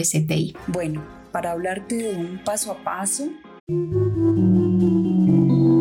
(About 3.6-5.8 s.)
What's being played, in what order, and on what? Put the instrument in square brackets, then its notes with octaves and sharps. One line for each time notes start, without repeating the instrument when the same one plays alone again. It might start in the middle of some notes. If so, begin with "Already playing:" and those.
[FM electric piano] D#3 [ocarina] F4
[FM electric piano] G#2 [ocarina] F#4
[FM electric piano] G#2 [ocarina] E4
[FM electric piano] F#3 [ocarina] D#4
[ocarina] F4
[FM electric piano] F#3
[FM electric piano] F#3 [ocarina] F4
[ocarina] E4
[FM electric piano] F#3 [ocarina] D#4
[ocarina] D#4
[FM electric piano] C#3 [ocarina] E4
[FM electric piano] B3 [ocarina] E4